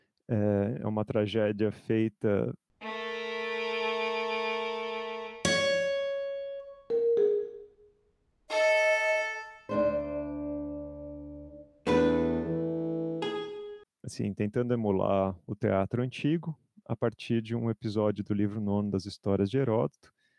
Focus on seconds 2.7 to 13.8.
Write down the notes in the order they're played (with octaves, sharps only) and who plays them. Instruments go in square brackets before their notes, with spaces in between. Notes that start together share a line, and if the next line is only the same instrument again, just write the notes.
[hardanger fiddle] A3 A#4
[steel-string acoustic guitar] C#5
[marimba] A#4
G#4
[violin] A4 [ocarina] D#5
[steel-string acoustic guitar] D2 D4 C5
[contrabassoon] E2 [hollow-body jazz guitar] A3 D4 B4
[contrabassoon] E3
[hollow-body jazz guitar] G#4